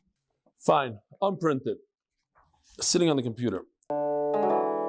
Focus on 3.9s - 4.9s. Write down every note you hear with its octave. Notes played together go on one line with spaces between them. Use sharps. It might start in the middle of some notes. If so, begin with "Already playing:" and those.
Already playing: D3
G#3
F#3
E3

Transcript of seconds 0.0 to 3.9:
fine, unprinted, sitting on the computer.